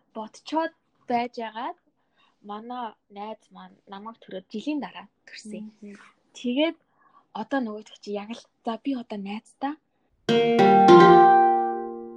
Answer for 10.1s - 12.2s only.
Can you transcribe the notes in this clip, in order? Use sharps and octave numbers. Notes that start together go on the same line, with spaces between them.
A#3
G3
F3 F4
G4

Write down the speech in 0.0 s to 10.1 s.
бодцоод байжгаад манай найз маань намайг төрөөд жилийн дараа төрсөн. Тэгээд одоо нөгөө чи яг л за би одоо найздаа